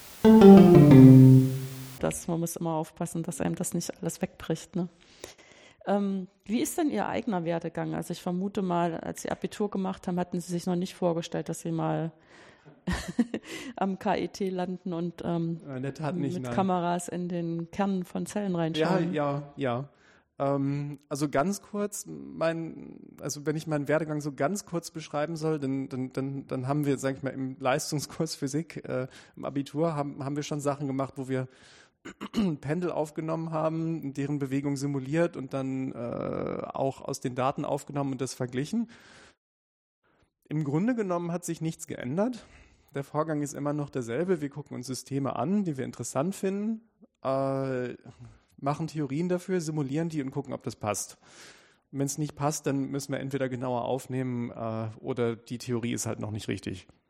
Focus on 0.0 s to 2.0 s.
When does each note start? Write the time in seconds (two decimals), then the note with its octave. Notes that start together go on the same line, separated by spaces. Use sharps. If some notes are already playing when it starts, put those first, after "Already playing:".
0.25 A3
0.41 G3
0.57 F3
0.75 D3
0.91 C3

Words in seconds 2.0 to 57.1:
das. Man muss immer aufpassen, dass einem das nicht alles wegbricht. Ne? Ähm, wie ist denn Ihr eigener Werdegang? Also ich vermute mal, als Sie Abitur gemacht haben, hatten Sie sich noch nicht vorgestellt, dass Sie mal am KIT landen und ähm, Tat nicht, mit nein. Kameras in den Kern von Zellen reinschauen. Ja, ja, ja. Ähm, also ganz kurz, mein, also wenn ich meinen Werdegang so ganz kurz beschreiben soll, dann, dann, dann, dann haben wir, sag ich mal, im Leistungskurs Physik äh, im Abitur haben, haben wir schon Sachen gemacht, wo wir Pendel aufgenommen haben, deren Bewegung simuliert und dann äh, auch aus den Daten aufgenommen und das verglichen. Im Grunde genommen hat sich nichts geändert. Der Vorgang ist immer noch derselbe. Wir gucken uns Systeme an, die wir interessant finden, äh, machen Theorien dafür, simulieren die und gucken, ob das passt. Wenn es nicht passt, dann müssen wir entweder genauer aufnehmen äh, oder die Theorie ist halt noch nicht richtig.